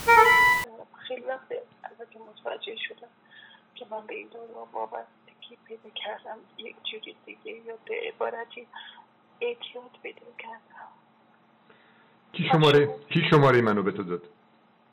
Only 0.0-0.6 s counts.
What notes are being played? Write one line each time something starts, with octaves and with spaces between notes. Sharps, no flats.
A#4
A4
B5